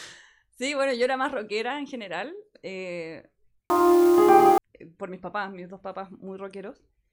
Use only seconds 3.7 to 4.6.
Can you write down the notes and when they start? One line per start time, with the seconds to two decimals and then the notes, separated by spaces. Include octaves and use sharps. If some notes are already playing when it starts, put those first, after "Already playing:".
Already playing: D#4 F4 G4
4.18 G#4
4.28 G4
4.40 G#4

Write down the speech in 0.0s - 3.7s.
Sí, bueno, yo era más rockera en general, eh,